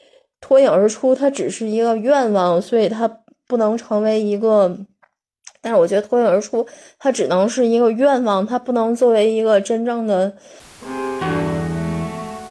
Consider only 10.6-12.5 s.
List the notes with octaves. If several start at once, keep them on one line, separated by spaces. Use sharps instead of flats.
C3 G#4
E2 G2 D3 D4 F#4
G#3 A3